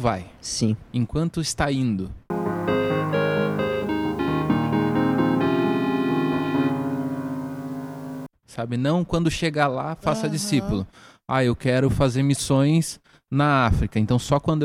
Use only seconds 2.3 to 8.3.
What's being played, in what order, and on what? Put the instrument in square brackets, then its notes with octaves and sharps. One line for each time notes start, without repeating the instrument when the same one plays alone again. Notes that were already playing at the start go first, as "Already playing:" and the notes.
Already playing: [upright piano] G#1 F3 G#3
G#2
[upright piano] G#1 [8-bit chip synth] G#4 C5
[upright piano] D#3
[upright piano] G#3 [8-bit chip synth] A#4 C#5
[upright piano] G#2
[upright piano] D#2 [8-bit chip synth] G#4 C5
[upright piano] G#3
[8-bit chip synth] D#4
[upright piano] D#2
[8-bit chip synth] C#4 F4
[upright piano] D#3
[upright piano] A#2 [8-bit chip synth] D#4
[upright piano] G#3 [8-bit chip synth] D#4
[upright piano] C4 [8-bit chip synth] D#4
[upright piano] F3 [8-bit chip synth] D#4
[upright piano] C3 [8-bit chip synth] C#4 F4
[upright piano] G#3
C3
D#3
G#1
C#3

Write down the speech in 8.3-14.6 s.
Sabe, não quando chegar lá, faça uhum. discípulo. Ah, eu quero fazer missões na África. Então só quando